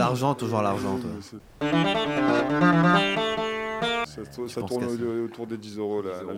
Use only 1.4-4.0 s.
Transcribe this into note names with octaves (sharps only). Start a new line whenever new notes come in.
D3
E3
G3
A3
D3
C3
A#2
C3
D3
F3
E3
F3
G3
A3
A3
A#3